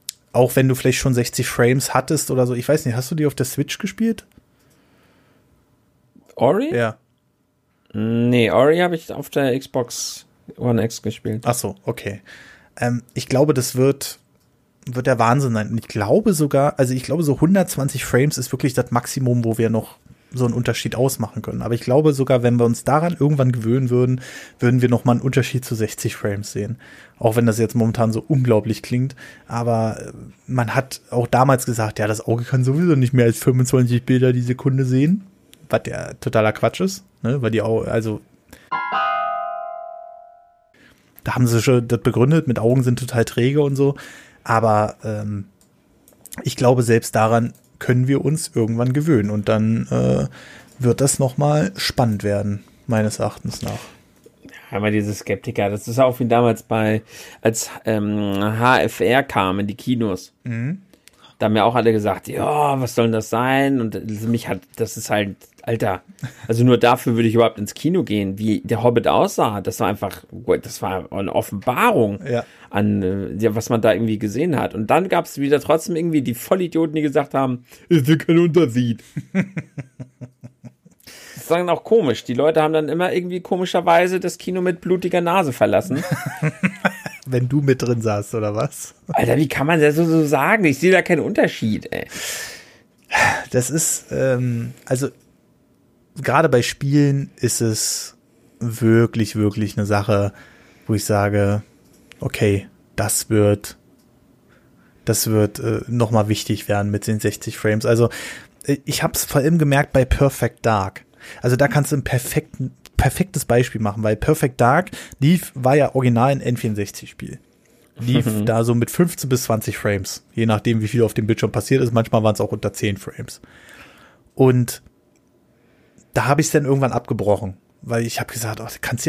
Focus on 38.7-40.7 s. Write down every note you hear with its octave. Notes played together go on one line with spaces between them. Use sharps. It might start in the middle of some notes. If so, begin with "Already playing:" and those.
G#5 A5 B5 C6 F6
E5 F5 G5 C6 D#6 F#6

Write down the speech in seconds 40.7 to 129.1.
da haben sie schon das begründet, mit Augen sind total träge und so. Aber ähm, ich glaube, selbst daran können wir uns irgendwann gewöhnen. Und dann äh, wird das nochmal spannend werden, meines Erachtens nach. Einmal diese Skeptiker, das ist auch wie damals bei, als ähm, HFR kam in die Kinos. Mhm. Da haben ja auch alle gesagt, ja, was soll denn das sein? Und mich hat, das ist halt, Alter, also nur dafür würde ich überhaupt ins Kino gehen, wie der Hobbit aussah. Das war einfach, das war eine Offenbarung ja. an, äh, was man da irgendwie gesehen hat. Und dann gab es wieder trotzdem irgendwie die Vollidioten, die gesagt haben, ist ja kein Unterschied. das ist dann auch komisch. Die Leute haben dann immer irgendwie komischerweise das Kino mit blutiger Nase verlassen. wenn du mit drin saßt, oder was? Alter, wie kann man das so, so sagen? Ich sehe da keinen Unterschied, ey. Das ist, ähm, also gerade bei Spielen ist es wirklich, wirklich eine Sache, wo ich sage, okay, das wird, das wird äh, nochmal wichtig werden mit den 60 Frames. Also äh, ich habe es vor allem gemerkt bei Perfect Dark. Also da kannst du einen perfekten perfektes Beispiel machen, weil Perfect Dark lief, war ja original ein N64-Spiel. Lief mhm. da so mit 15 bis 20 Frames, je nachdem, wie viel auf dem Bildschirm passiert ist. Manchmal waren es auch unter 10 Frames. Und da habe ich es dann irgendwann abgebrochen, weil ich habe gesagt, oh, das kannst du